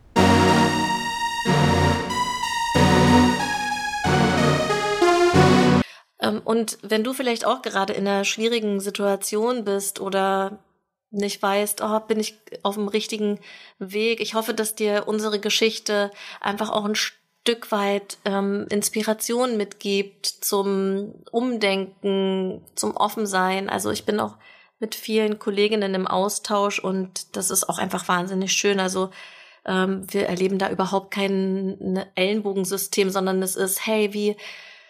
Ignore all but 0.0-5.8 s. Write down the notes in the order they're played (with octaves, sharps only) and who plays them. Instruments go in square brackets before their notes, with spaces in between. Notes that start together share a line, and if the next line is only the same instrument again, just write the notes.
[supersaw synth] F#2 D#3 F#3 A#3 A#5
A#5
F2 D3 F#3 A#3
B5
A#5
F2 D3 F#3 B3 A#5
A#5
G#5
G#5
F2 D3 F#3 A#3 F#5
D#5
G#4
F4
F#2 D3 F#3 B3 F#4